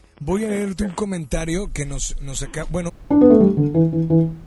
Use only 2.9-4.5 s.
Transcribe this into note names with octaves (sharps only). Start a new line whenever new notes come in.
D4
B3
A3
G3
D3
E3
E3
E3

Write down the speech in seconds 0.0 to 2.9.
Voy a leerte un comentario que nos, nos acaba, bueno,